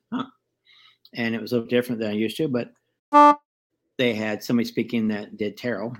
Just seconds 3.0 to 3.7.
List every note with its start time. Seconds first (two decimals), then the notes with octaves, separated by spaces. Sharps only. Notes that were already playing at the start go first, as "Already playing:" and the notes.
3.13 D4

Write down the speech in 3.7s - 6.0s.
they had somebody speaking that did tarot.